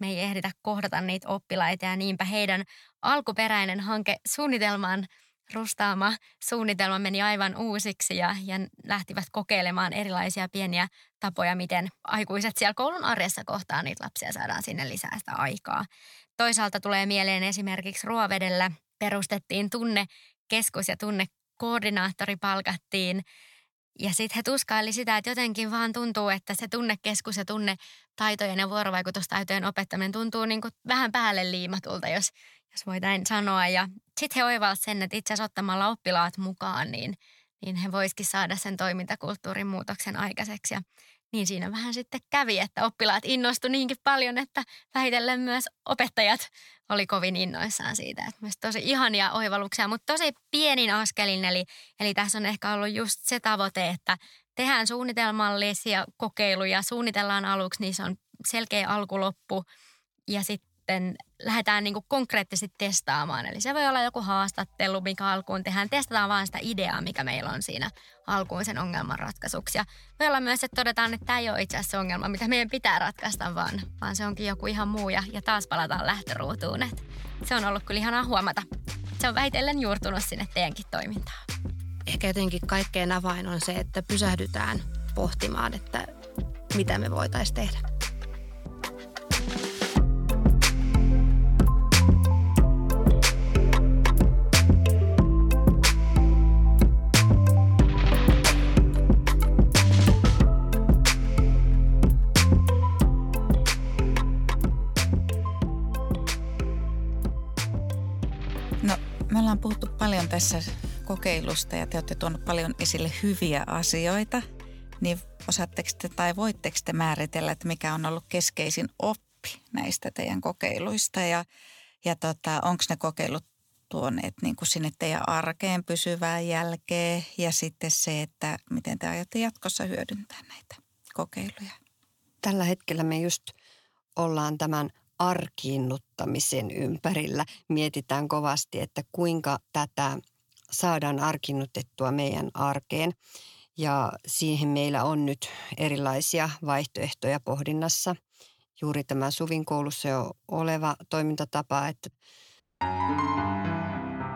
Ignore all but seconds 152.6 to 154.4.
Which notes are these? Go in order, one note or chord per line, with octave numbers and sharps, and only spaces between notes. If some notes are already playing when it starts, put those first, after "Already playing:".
F#2 A#5
B5
D3
C6
G2 B5
E3
C2
C3